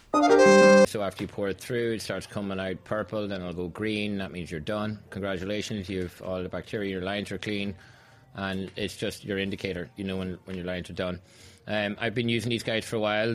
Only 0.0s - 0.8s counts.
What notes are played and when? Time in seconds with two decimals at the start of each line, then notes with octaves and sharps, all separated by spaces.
0.14 D4 D#6
0.21 F5
0.29 G4 A#4
0.37 C5
0.46 G3
0.62 G3